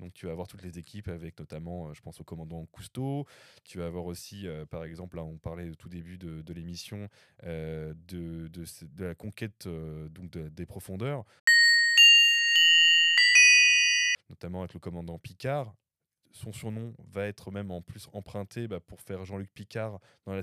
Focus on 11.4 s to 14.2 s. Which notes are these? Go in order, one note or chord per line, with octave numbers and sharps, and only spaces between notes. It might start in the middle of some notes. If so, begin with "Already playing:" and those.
A#6
F7
F#7
B6
D#7